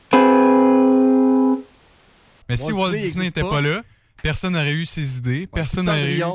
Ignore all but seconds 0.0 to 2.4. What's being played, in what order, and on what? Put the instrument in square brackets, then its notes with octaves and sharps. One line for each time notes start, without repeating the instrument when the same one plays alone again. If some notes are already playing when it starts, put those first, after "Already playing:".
[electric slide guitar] C4 G#4 B4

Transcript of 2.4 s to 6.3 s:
Mais si Walt Disney n'était pas là, personne n'aurait eu ses idées, personne n'aurait eu.